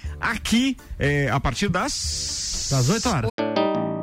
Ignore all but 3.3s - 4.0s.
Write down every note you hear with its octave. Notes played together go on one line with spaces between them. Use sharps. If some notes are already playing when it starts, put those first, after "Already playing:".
A2 D4
G3 D#4
A1